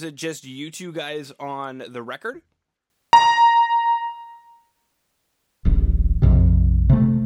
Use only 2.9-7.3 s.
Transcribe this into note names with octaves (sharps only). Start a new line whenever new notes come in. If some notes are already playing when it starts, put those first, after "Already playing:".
A#5
D1 A1
A#1 F2 C3
C3 A3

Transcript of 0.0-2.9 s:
it just you two guys on the record?